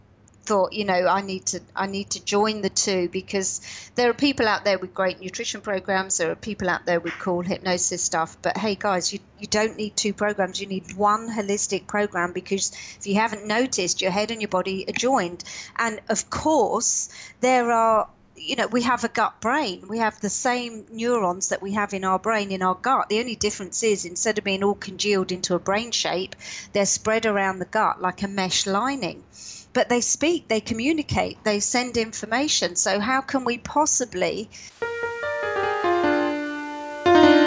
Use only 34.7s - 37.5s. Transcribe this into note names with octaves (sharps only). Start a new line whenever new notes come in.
A#4
A#4
D5
G#4
G4
G#4
F4
D4
F4
D#4
D4